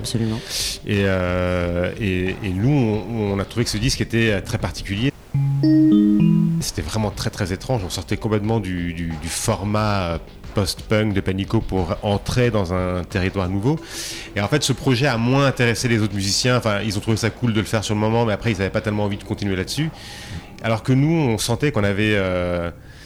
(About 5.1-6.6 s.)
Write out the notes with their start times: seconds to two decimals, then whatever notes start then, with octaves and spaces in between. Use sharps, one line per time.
5.34 C#3
5.63 D#4
5.92 G#3
6.20 E3